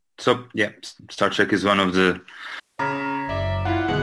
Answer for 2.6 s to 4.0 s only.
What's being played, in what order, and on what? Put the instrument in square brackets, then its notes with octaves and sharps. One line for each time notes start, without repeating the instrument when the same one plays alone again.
[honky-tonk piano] C#3 [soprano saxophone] C#5 [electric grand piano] A#5 B6
[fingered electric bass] F#1 [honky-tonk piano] D5 [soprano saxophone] E5
[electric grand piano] E4 F#5 [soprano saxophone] F4
[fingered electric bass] F#1 D3 [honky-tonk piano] B2 E3 G#3 [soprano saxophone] F#5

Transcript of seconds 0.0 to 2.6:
so yeah, Star Trek is one of the,